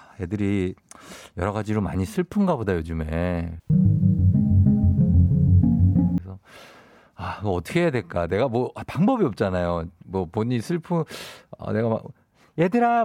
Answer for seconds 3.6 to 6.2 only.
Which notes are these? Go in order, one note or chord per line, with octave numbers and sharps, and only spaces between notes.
D#3 F#3
G#2
D#3 F#3
F#2
C#3 G#3 C4
F#2
C#3 G#3 C4
F2
C#3 F3
F2
C#3 F3
F#2
F3 A#3 C#4
F#2
F3 A#3 C#4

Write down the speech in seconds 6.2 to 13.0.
그래서 아, 어떻게 해야 될까? 내가 뭐, 방법이 없잖아요. 뭐, 본인이 슬픈, 아, 내가 막, 얘들아!